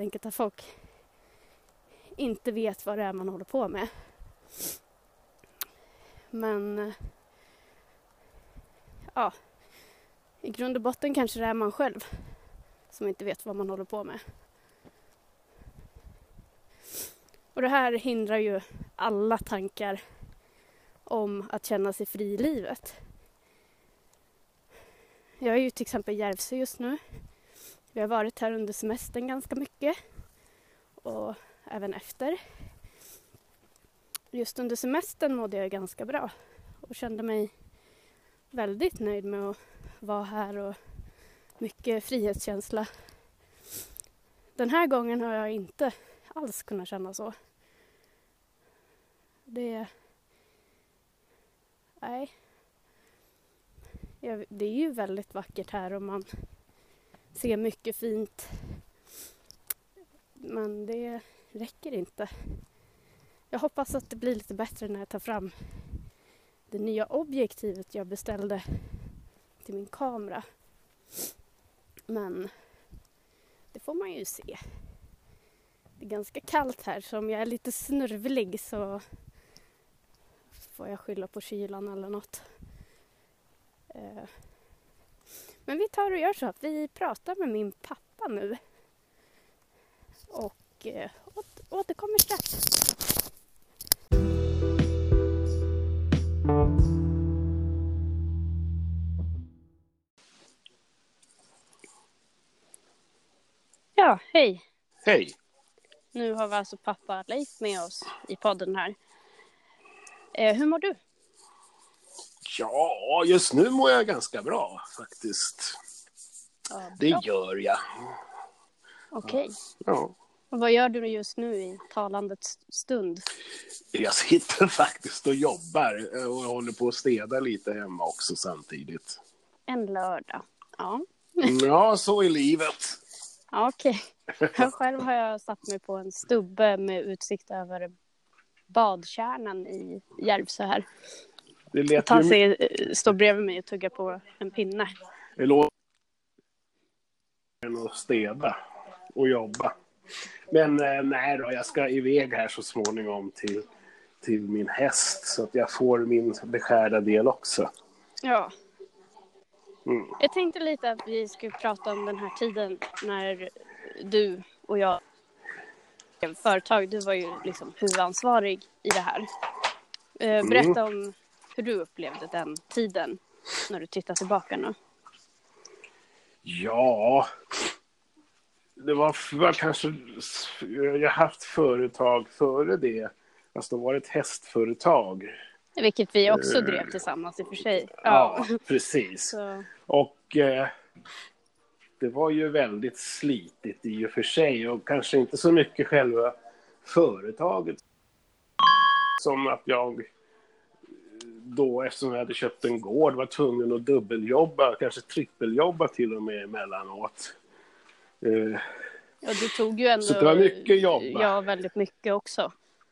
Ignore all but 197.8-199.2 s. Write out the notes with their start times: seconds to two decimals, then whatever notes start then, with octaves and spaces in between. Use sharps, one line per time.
198.59 C#6
198.63 C6
198.67 G#6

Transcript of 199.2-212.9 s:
som att jag då, eftersom jag hade köpt en gård, var tvungen att dubbeljobba, kanske trippeljobba till och med emellanåt. Eh, Ja, du tog ju ändå... Så det var mycket jobb. Ja, väldigt mycket också.